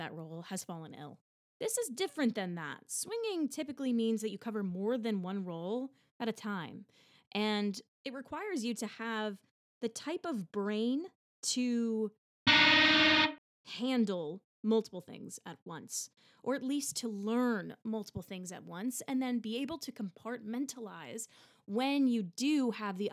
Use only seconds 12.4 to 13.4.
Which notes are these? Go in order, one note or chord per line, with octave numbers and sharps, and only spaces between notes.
D4 D#4